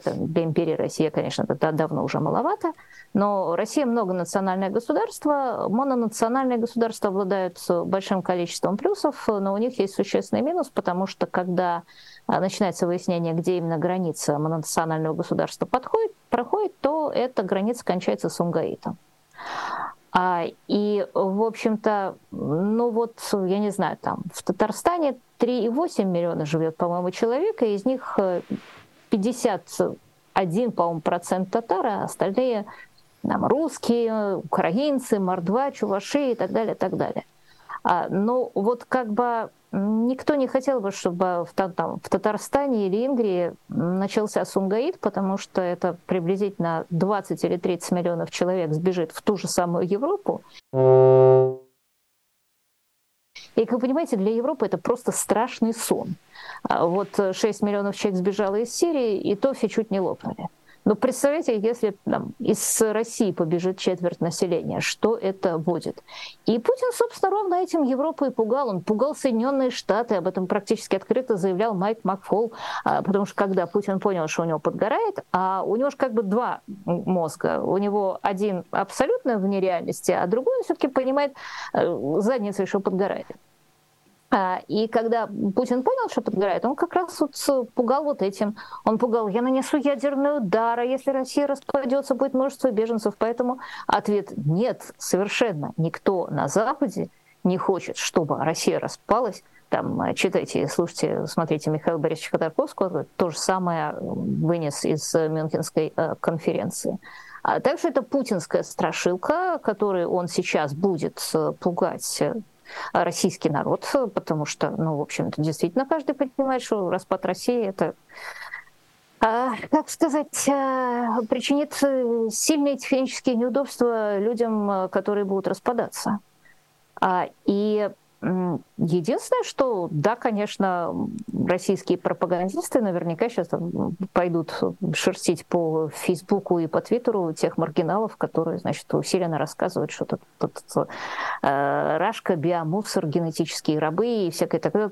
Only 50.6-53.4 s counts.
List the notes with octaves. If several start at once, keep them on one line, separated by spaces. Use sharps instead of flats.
C3